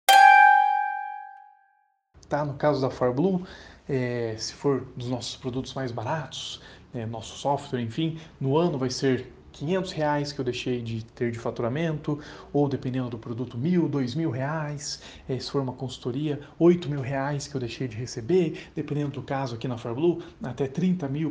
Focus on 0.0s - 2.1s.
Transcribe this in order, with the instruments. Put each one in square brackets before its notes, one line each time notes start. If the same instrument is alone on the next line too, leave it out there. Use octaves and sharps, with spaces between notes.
[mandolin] G5 G#5